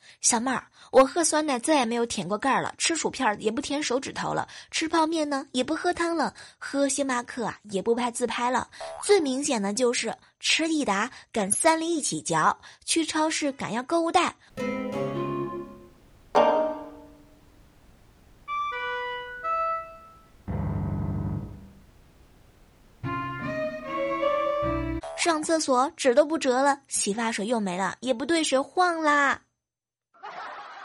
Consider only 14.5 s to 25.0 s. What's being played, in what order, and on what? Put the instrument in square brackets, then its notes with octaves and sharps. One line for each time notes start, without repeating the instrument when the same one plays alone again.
[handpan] G#3 B3 [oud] C4 B4
[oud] D2 C#3 C#4 [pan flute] G4 [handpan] C#5
[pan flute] F4
[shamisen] A#3 D4 D#4
[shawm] D6
B4
E5
[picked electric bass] A1 D2 G2
[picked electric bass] C3 C#4 [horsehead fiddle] F4
[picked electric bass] A#3 B3 C#4 [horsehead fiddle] D#5
[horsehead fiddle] E4 C#5
[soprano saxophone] D5
[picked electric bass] B1 F#3 D4 [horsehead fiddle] E4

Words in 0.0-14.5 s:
小妹儿，我喝酸奶再也没有舔过盖儿了，吃薯片也不舔手指头了，吃泡面呢也不喝汤了，喝星巴克啊也不拍自拍了。最明显的就是吃益达敢三粒一起嚼，去超市敢要购物袋，